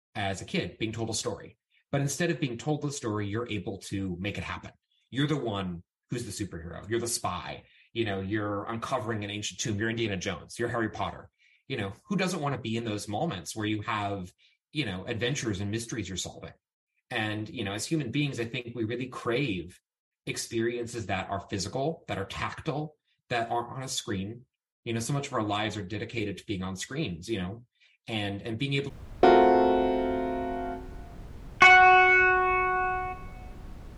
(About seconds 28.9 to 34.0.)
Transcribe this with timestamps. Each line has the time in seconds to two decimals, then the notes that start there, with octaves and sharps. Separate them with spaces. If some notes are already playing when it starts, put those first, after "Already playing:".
29.23 A3 C4 F4 F#4 A#4
31.62 F#4 F#5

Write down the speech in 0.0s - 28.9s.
as a kid, being told a story. But instead of being told the story, you're able to make it happen. You're the one who's the superhero. You're the spy. You know, you're uncovering an ancient tomb. You're Indiana Jones. You're Harry Potter you know, who doesn't want to be in those moments where you have, you know, adventures and mysteries you're solving? And, you know, as human beings, I think we really crave experiences that are physical, that are tactile, that aren't on a screen. You know, so much of our lives are dedicated to being on screens, you know, and and being able